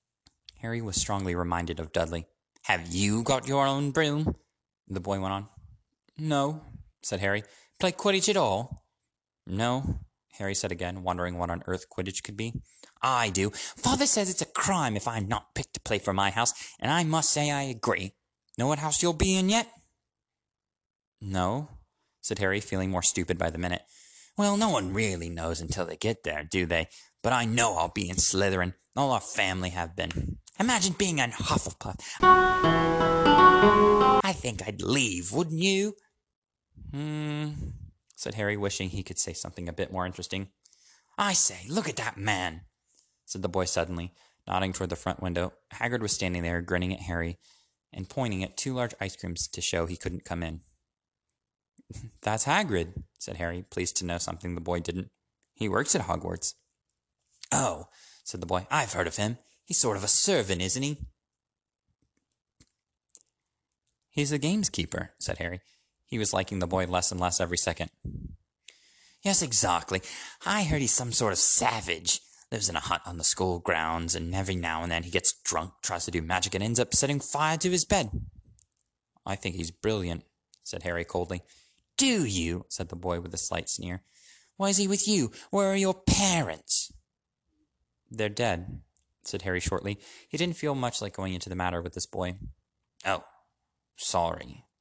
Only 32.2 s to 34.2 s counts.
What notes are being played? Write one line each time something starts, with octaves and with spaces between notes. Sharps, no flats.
F#4
E3
E4
D4
F#4
G#3
C4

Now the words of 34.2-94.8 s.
I think I'd leave, wouldn't you? Hmm, said Harry, wishing he could say something a bit more interesting. I say, look at that man, said the boy suddenly, nodding toward the front window. Hagrid was standing there, grinning at Harry and pointing at two large ice creams to show he couldn't come in. That's Hagrid, said Harry, pleased to know something the boy didn't. He works at Hogwarts. Oh, said the boy, I've heard of him. He's sort of a servant, isn't he? He's a gameskeeper, said Harry. He was liking the boy less and less every second. Yes, exactly. I heard he's some sort of savage. Lives in a hut on the school grounds, and every now and then he gets drunk, tries to do magic, and ends up setting fire to his bed. I think he's brilliant, said Harry coldly. Do you? said the boy with a slight sneer. Why is he with you? Where are your parents? They're dead, said Harry shortly. He didn't feel much like going into the matter with this boy. Oh, sorry,